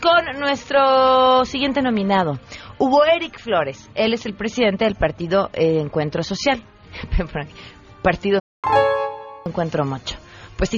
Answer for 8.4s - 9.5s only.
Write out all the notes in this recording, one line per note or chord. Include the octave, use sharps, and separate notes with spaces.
A4 C#5 G#5 A5 C6